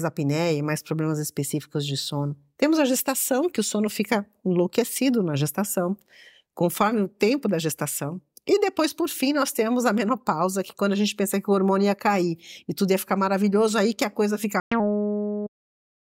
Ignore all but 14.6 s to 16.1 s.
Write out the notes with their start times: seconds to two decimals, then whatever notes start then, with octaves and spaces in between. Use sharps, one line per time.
14.71 A#3
14.80 G#3